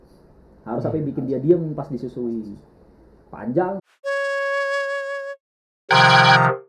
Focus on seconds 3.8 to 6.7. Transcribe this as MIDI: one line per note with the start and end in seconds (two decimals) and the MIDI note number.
4.04 5.32 73
5.91 6.49 48
5.91 6.49 51
5.91 6.49 53
5.91 6.36 79
5.91 6.46 82
5.91 6.36 90
5.91 6.36 92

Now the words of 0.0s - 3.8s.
Harus sampai bikin dia diem pas disusui. Panjang